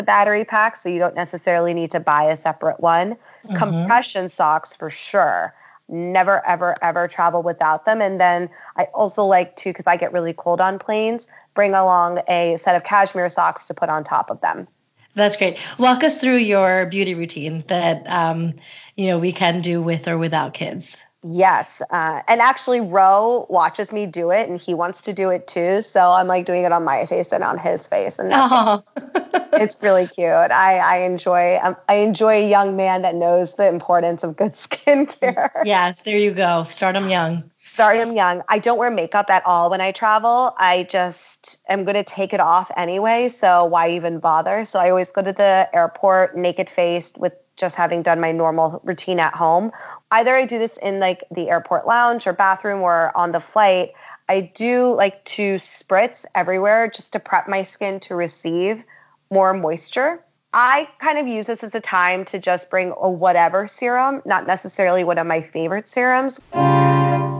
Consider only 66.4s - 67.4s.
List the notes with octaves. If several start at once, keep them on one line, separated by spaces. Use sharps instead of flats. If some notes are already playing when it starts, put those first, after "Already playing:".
C#3 G3 F4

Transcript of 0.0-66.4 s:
battery pack, so you don't necessarily need to buy a separate one. Mm-hmm. Compression socks for sure. Never, ever, ever travel without them. And then I also like to, because I get really cold on planes, bring along a set of cashmere socks to put on top of them. That's great. Walk us through your beauty routine that um, you know we can do with or without kids. Yes, uh, and actually, Ro watches me do it, and he wants to do it too. So I'm like doing it on my face and on his face, and oh. it's really cute. I, I enjoy um, I enjoy a young man that knows the importance of good skincare. Yes, there you go. Start him young. Start him young. I don't wear makeup at all when I travel. I just am going to take it off anyway. So why even bother? So I always go to the airport naked faced with just having done my normal routine at home. Either I do this in like the airport lounge or bathroom or on the flight. I do like to spritz everywhere just to prep my skin to receive more moisture. I kind of use this as a time to just bring a whatever serum, not necessarily one of my favorite serums